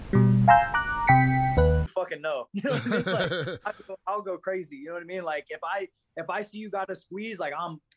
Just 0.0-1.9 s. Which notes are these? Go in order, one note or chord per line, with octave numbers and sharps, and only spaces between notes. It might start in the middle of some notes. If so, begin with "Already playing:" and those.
B2 G3
F5 G#5 A#5 C6 E6 G6
A#5 D6 F#6
C3 G5 B6 C#7
D#2 B4 F#6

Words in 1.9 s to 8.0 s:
fucking know. You know what I mean? Like I'll go, I'll go crazy. You know what I mean? Like if I if I see you got to squeeze, like I'm